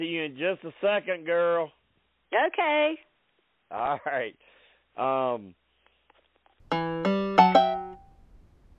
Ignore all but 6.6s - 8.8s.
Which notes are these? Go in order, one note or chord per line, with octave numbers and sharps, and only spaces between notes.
E3
G3
F#3 F#5 A5
E5 G5